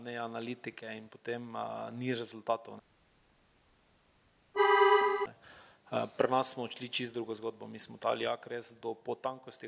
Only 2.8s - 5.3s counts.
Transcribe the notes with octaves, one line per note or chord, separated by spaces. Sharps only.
G4 G#4 B5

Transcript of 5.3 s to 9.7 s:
Ne. Uh, pri nas smo odšli čist drugo zgodbo, mi smo ta jak res do potankosti